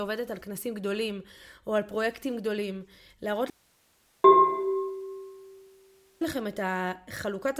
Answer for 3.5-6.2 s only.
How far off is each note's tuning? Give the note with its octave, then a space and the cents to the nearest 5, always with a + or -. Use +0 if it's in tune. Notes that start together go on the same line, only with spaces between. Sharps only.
G4 -30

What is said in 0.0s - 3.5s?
עובדת על כנסים גדולים או על פרויקטים גדולים. להראות